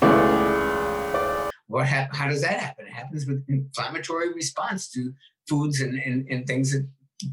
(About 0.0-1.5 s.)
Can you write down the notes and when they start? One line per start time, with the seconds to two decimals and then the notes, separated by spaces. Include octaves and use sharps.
0.02 C#2 C#3 E3 A3 D5
1.14 D5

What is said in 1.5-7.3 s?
What ha- how does that happen? It happens with inflammatory response to foods and, and, and things that